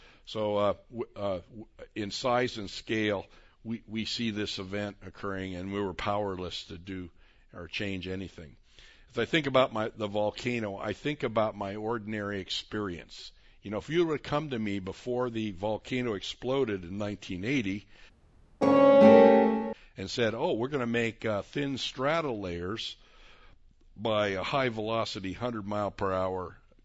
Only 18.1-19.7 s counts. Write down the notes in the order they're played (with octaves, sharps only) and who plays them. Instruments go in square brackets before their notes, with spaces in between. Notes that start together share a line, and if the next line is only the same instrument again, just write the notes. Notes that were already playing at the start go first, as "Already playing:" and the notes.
[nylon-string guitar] D2 C#5 [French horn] C#4
[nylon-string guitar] A3 G4 A#4